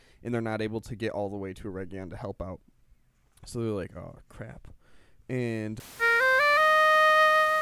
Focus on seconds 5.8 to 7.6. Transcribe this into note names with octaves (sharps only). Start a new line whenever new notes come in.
A#4
C5
D5
D#5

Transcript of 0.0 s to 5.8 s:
and they're not able to get all the way to Eregion to help out. So they're like, "Oh crap!" And